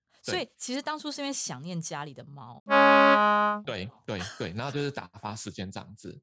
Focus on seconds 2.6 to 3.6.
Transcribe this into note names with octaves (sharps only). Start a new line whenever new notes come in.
G#3 C#4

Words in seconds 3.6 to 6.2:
对对对，然后就是打发时间这样子。